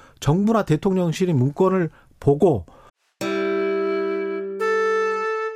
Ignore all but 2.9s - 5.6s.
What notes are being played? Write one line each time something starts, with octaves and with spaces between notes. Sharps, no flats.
G3 E4
A4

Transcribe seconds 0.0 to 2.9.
정부나 대통령실이 문건을 보고